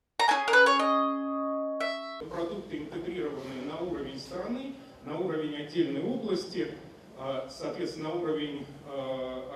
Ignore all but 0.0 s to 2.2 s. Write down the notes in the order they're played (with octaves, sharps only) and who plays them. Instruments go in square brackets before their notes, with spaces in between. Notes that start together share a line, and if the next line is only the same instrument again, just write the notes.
[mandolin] A#5
C#4 E4 G#4 G#5
A#4
B4
C#5
D#5
E5